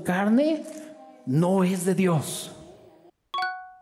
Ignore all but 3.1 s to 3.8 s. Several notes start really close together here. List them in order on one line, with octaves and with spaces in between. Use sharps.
C#6 F#5 F#6